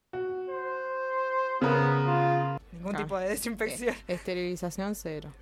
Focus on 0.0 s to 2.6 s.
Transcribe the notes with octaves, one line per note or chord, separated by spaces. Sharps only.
F#4
C5
C#3 B3 A#4
F4